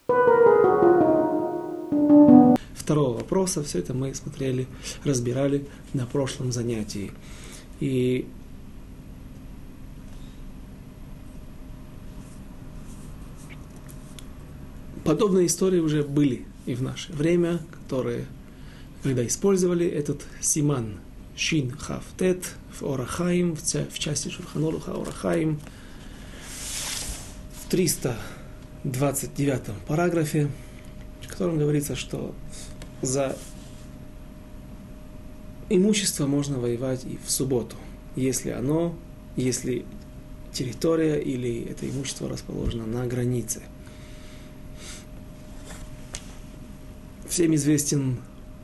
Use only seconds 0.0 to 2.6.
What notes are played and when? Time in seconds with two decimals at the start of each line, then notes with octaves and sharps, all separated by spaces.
0.09 B4
0.27 A#4
0.46 G#4
0.64 F#4
0.82 F4
1.01 D#4
1.92 D4
2.09 D4
2.28 B3